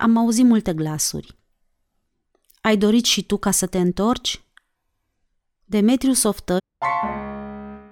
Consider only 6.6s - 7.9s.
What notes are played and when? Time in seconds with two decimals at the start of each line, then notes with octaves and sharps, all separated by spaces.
6.82 F5 A5 C6 C#6 B6 C#7
7.03 C#2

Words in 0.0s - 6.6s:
am auzit multe glasuri. Ai dorit și tu ca să te întorci? Demetriu softă